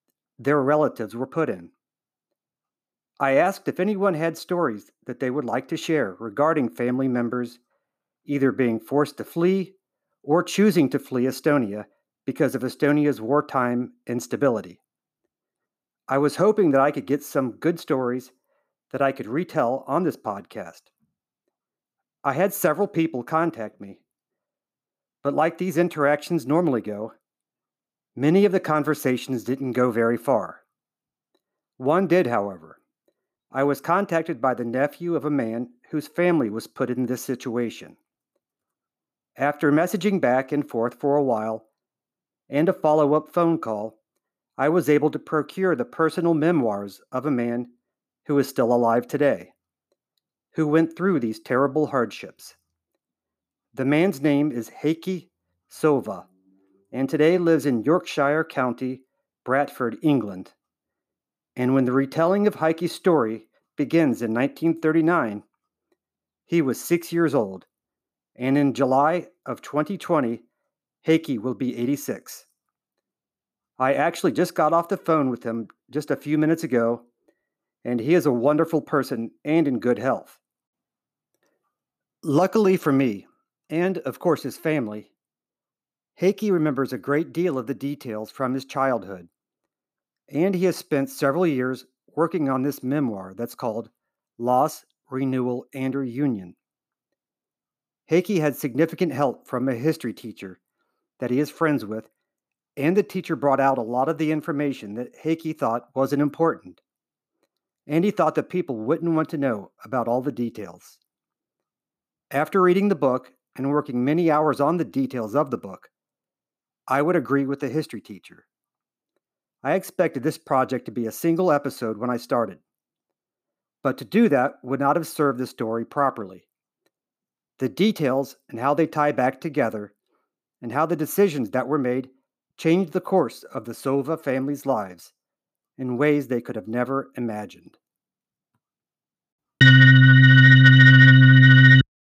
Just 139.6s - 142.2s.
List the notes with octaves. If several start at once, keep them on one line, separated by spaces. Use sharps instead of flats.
C3 F#6 A#6